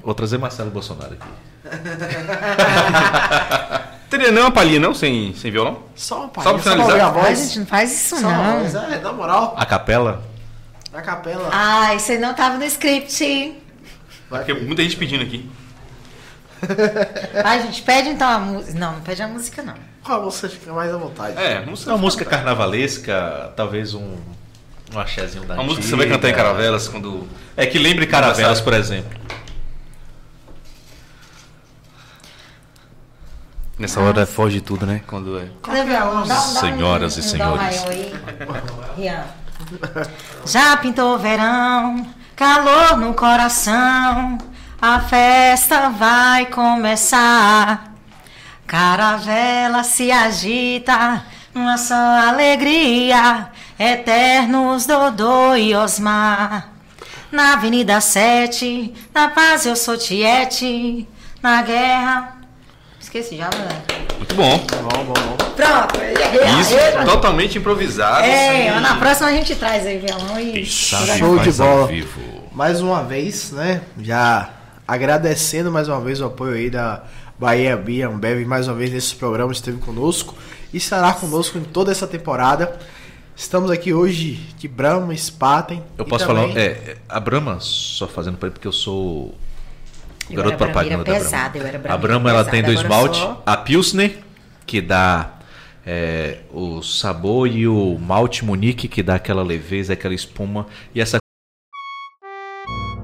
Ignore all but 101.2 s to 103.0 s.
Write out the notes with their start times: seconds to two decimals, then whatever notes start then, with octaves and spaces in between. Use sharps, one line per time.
101.74 C#6
102.24 G4
102.67 A#1 G2 C#6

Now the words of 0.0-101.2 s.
Vou trazer Marcelo Bolsonaro aqui. Teria não uma palhinha, não? Sem, sem violão? Só uma Só pra palhinha, só pra finalizar? a Ai, voz. gente, não faz isso Só não. voz, é, na moral, A capela? na capela. Ai, você não tava no script. Vai, Porque muita gente pedindo aqui. Ai, gente, pede então a música. Não, não pede a música, não. Qual você fica mais à vontade? É, música. Uma música carnavalesca, talvez um, um axézinho da Uma música que você vai cantar em Caravelas quando. É que lembre Caravelas, por exemplo. Nessa hora foge tudo, né? Quando é. Um- Senhoras e senhores. Já pintou o verão, calor no coração, a festa vai começar. Caravela se agita, uma só alegria, eternos Dodô e Osmar. Na Avenida 7, na paz eu sou Tiete, na guerra. Esqueci já, moleque. Muito bom. Bom, bom, bom. Pronto, Isso, totalmente improvisado. É, assim. na próxima a gente traz aí violão e. Show de bola. Mais uma vez, né? Já agradecendo mais uma vez o apoio aí da Bahia Bia Ambev, mais uma vez nesse programa esteve conosco e estará conosco em toda essa temporada. Estamos aqui hoje de Brahma, Spaten. Eu posso também- falar, é, é, a Brahma, só fazendo pra ele, porque eu sou Eu garoto propaganda pesada, Brahma. eu era A Brahma ela tem do esmalte, sou- a Pilsner, que dá é, o sabor e o malte Munique que dá aquela leveza, aquela espuma e essa